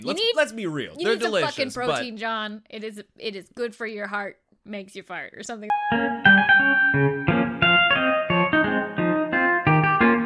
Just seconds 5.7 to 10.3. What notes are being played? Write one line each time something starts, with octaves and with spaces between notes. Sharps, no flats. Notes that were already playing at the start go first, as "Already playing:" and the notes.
Already playing: G#5
A#3 C#4
G3 G5
G#5
G5
C#4
C#3
F3 A#3 C#4
F3 F5
C#5
C4 D#5
F3 C#5
D#4
G#3 C4
F3 D#4
C4 F4
D#3 G4
G4
A#3 C#4 F4